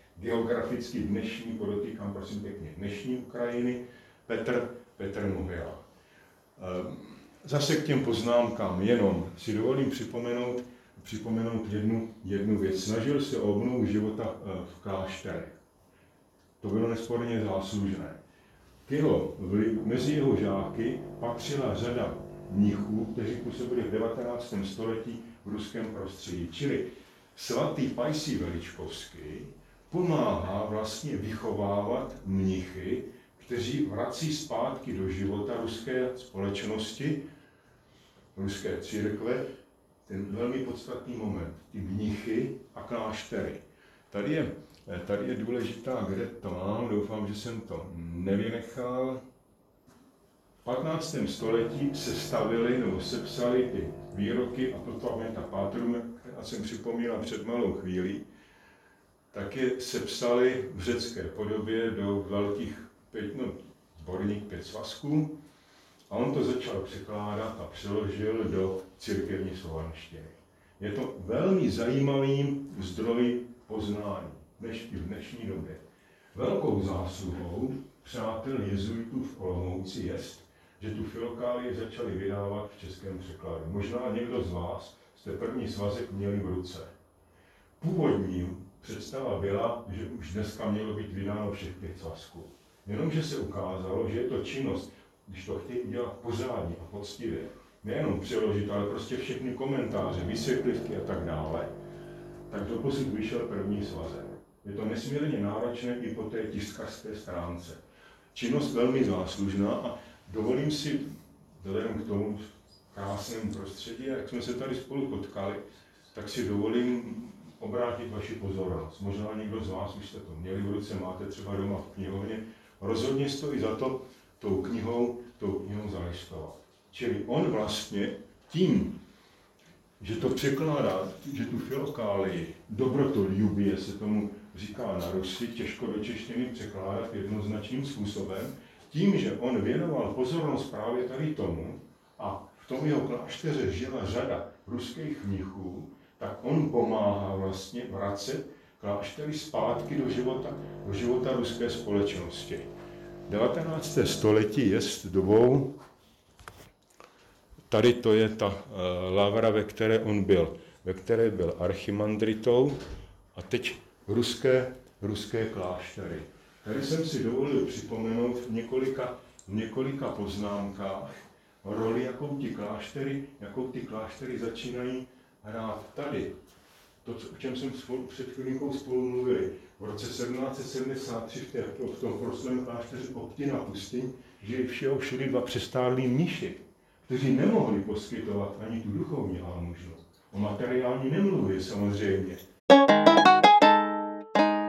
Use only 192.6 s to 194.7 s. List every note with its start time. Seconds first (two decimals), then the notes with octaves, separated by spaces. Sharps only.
192.70 C#4 C#5
192.88 D#3 G#3
193.06 E4 E5
193.17 G#5
193.25 F#4 F#5
193.44 G#4 G#5
193.62 G#3 D#4 A4 A5
194.35 G#3 D#4